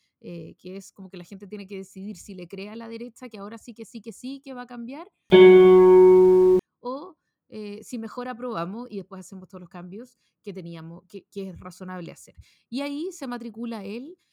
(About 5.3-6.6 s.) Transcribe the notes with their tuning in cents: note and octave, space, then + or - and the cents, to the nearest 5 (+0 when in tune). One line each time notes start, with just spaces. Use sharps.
F#3 -5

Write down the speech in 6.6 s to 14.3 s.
o eh, si mejor aprobamos y después hacemos todos los cambios que teníamos, que, es razonable hacer. Y ahí se matricula él